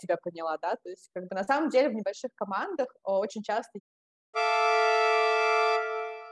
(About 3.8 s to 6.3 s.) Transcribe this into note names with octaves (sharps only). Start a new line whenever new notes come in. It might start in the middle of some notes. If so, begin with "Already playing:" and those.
A4 E5 F5 D6